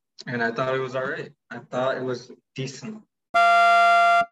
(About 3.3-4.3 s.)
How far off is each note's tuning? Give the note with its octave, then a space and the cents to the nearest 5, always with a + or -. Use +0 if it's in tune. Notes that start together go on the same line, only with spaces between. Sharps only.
F5 -15 D6 +0